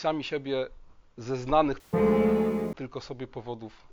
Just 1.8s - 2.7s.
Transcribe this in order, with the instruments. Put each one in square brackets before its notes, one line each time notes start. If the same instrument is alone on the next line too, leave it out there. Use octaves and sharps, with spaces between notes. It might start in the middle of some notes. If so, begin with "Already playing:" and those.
[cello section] D2 G#3 [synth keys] F3 [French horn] A4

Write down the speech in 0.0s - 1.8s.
sami siebie ze znanych